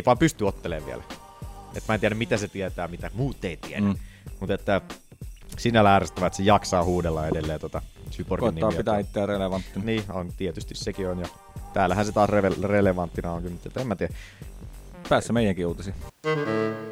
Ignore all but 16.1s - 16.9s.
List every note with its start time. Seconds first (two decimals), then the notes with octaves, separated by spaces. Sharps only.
16.25 D#3
16.35 D3
16.45 A2